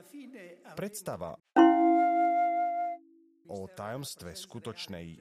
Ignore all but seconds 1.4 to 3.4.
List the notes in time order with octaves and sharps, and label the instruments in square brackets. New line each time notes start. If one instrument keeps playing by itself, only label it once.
[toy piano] C#4 E4 C6 [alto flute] F5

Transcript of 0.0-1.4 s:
Predstava